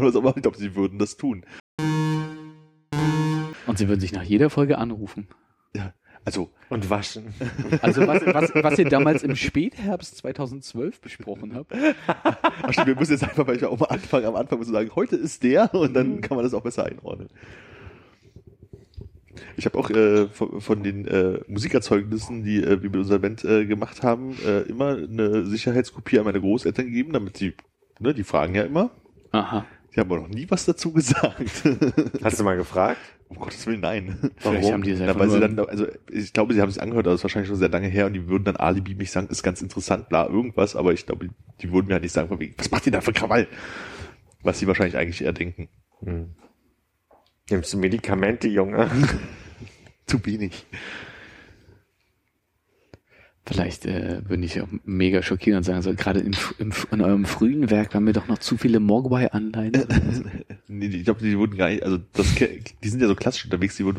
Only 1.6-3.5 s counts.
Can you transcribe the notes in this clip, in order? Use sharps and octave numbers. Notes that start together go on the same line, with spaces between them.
D#3
D3
D#3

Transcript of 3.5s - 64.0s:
Und sie würden sich nach jeder Folge anrufen. Ja, also Und waschen. Also was, was, was ihr damals im Spätherbst 2012 besprochen habt. Ach stimmt, wir müssen jetzt einfach mal am Anfang, am Anfang müssen sagen, heute ist der und dann kann man das auch besser einordnen. Ich habe auch äh, von, von den äh, Musikerzeugnissen, die äh, wir mit unserer Band äh, gemacht haben, äh, immer eine Sicherheitskopie an meine Großeltern gegeben, damit sie, ne, die fragen ja immer. Aha. Die haben aber noch nie was dazu gesagt. Hast du mal gefragt? Um Gottes Willen, nein. Vielleicht haben die es Na, weil sie dann, also ich glaube, sie haben es angehört, aber das ist wahrscheinlich schon sehr lange her und die würden dann Alibi mich sagen, ist ganz interessant, bla, irgendwas, aber ich glaube, die würden mir halt nicht sagen, von wegen, was macht ihr da für Krawall? Was sie wahrscheinlich eigentlich eher denken. Nimmst du Medikamente, Junge? Zu wenig. Vielleicht äh, würde ich auch mega schockieren und sagen, also gerade im, im, in eurem frühen Werk waren wir doch noch zu viele Mogwai-Anleihen. Nee, ich glaube, die würden gar nicht, also das, die sind ja so klassisch unterwegs, die würden